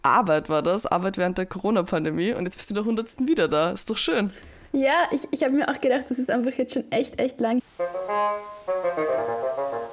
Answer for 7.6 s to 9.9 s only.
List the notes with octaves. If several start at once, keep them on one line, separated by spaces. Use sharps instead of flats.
F3
F#3
G#3
F#3
F3
D#3
C3
A#2
A#2
C3
C#3
A#2